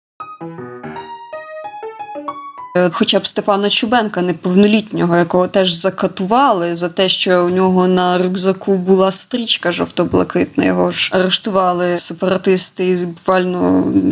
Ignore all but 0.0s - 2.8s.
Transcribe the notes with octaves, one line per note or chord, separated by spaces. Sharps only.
D#6
E3
B2
D#2
A#5
D#5
G#5
A4
G#5
D4
C#6
B5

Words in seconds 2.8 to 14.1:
хоча б Степана Чубенка, неповнолітнього, якого теж закатували за те, що у нього на рюкзаку була стрічка жовто-блакитна. Його ж арештували сепаратисти і буквально